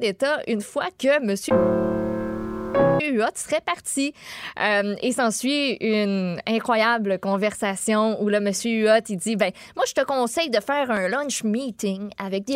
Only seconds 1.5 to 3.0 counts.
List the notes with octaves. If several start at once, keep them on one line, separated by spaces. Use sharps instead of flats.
A2 F#3 C5
C3 E3 C#5